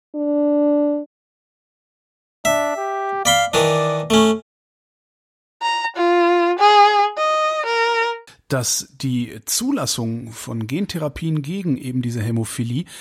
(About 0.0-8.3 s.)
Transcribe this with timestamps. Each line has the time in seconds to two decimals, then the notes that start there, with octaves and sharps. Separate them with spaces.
0.15 D4
2.45 D4 E5
2.77 G4
3.25 D5 F5 B5 C6
3.54 D#3 E3 D4 D5
4.10 A3 C#4
5.62 A#5
5.96 F4
6.59 G#4
7.17 D#5
7.66 A#4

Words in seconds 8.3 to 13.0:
dass die Zulassung von Gentherapien gegen eben diese Hämophilie